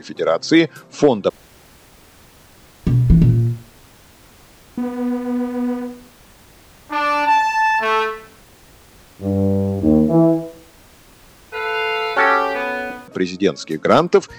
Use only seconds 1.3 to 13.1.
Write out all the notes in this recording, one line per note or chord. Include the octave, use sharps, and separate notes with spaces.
B2
E3
A#2
B3
D4
A5
A3
G2
D#2
E3
A4 B4 F5
C#4 F#4 G4 A4
B3